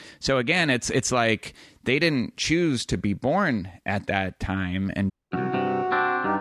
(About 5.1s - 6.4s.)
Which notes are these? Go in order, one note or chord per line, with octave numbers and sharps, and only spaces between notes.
C2 F#2 F#4
G2 C3
C4 D4
G2 D#4 G4